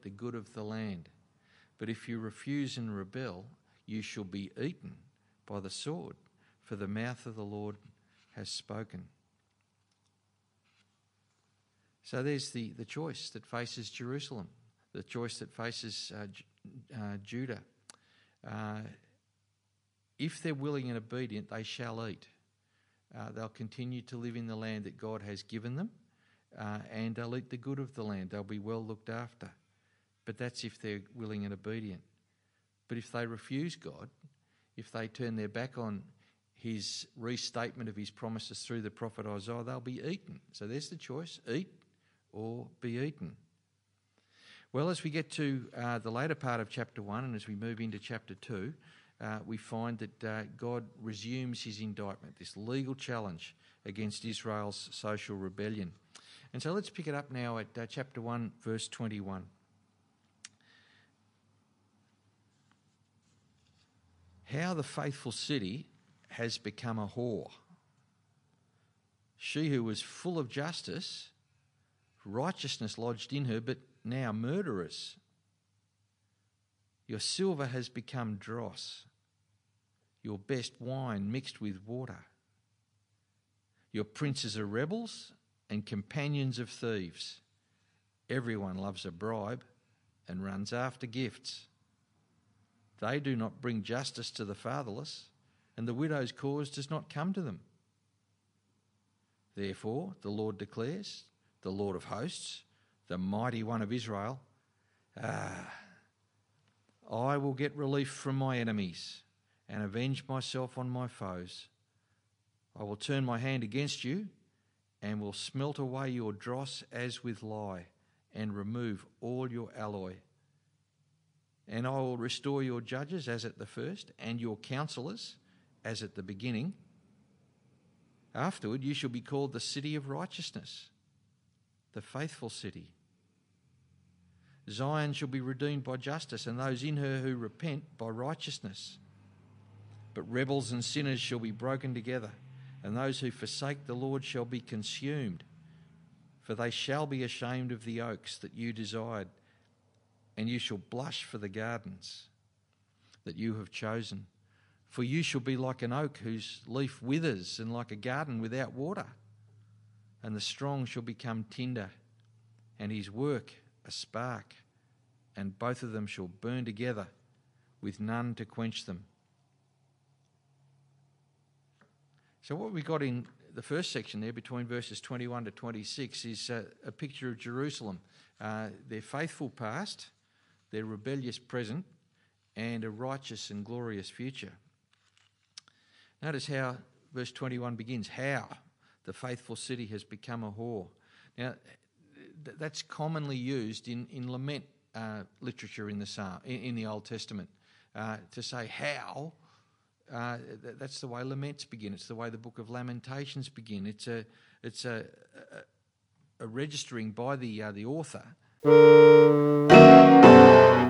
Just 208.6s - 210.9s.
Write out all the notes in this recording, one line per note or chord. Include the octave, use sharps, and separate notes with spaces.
D3 A#4
D#3 F#3 A#3 C#4 B4 E5 F#5
F#2 B2 G3 A4 C5